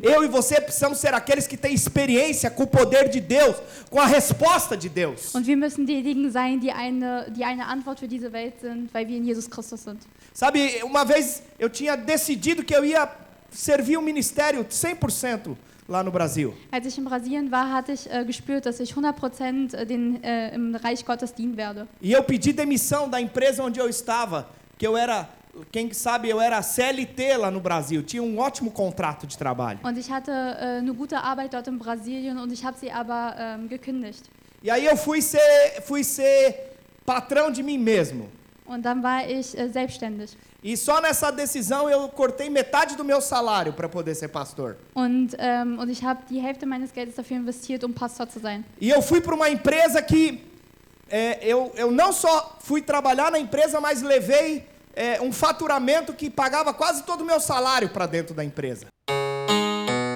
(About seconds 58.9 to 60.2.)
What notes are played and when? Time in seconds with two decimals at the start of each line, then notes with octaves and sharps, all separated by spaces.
59.08 C#3
59.48 G#3 D#4
59.88 B2